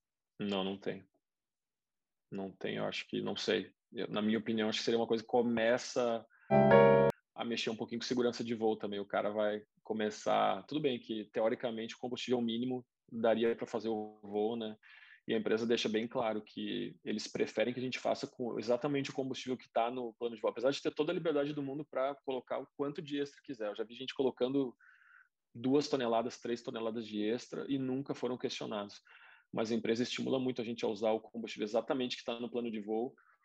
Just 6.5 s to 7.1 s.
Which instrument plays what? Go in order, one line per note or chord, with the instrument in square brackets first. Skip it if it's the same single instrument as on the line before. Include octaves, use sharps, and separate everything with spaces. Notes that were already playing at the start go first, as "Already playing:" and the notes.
Already playing: [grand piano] C#2 C#3 G3 E5 G5
A#4 C#5